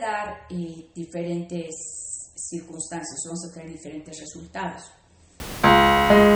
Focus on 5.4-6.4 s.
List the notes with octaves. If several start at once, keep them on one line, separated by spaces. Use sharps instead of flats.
C#2
G#3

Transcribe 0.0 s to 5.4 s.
dar eh, diferentes circunstancias, vamos a tener diferentes resultados.